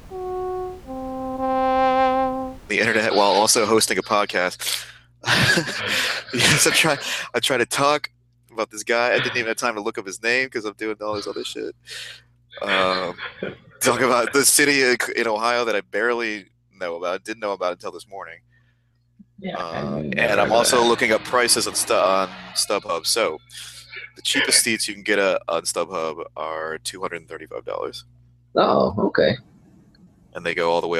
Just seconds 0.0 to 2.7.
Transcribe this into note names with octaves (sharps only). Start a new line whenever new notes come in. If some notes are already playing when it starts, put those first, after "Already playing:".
F#4
C4
C4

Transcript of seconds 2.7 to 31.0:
the internet while also hosting a podcast. yes, I try. I try to talk about this guy. I didn't even have time to look up his name because I'm doing all this other shit. Um, talk about the city in- Ohio that I barely know about, didn't know about until this morning. Yeah, Um, and I'm also looking up prices on, stu- on StubHub. So the cheapest seats you can get uh, on StubHub are $235, Oh, okay. and they go all the way